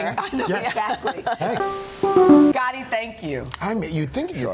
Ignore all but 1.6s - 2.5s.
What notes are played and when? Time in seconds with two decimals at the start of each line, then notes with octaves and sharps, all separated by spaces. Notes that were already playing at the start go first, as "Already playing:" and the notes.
Already playing: G4
2.03 G4
2.16 F#4
2.29 D4